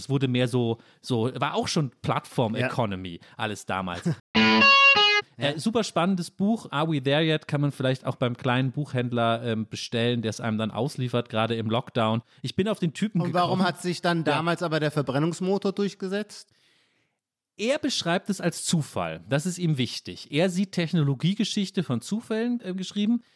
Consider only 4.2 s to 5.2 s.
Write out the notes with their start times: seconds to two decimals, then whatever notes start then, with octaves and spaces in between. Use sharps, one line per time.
4.36 A2
4.61 C#5
4.96 G#4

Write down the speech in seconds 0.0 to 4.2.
Das wurde mehr so, so, war auch schon Plattform Economy, ja. alles damals.